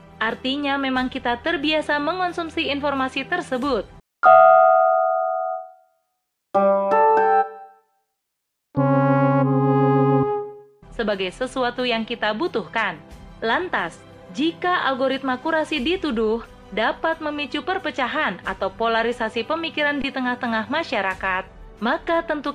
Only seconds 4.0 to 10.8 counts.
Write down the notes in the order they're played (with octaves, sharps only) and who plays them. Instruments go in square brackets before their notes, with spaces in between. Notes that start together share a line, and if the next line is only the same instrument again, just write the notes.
[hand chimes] E5 F#5 D#6 F6
[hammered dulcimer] G3
A4
G5
[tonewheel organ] C#3 C4 [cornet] C#4
[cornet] G#4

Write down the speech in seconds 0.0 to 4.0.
artinya memang kita terbiasa mengonsumsi informasi tersebut